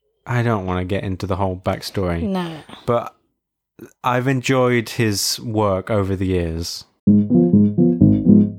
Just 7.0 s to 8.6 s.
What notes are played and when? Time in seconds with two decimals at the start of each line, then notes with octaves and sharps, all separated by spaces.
7.07 G#2
7.30 F3 B3
7.53 G#2
7.78 F3 B3
8.01 G#1
8.25 G#2 F3 B3